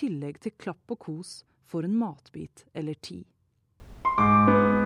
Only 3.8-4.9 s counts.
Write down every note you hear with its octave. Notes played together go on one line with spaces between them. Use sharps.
C6
G#2 D6
B3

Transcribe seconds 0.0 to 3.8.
tillegg til klapp og kos får en matbit eller ti.